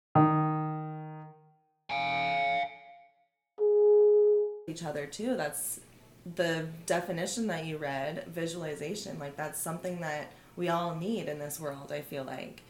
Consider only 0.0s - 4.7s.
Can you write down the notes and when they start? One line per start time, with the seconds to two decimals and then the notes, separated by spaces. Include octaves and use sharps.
0.15 D#3
1.90 F5 G#5
3.60 G#4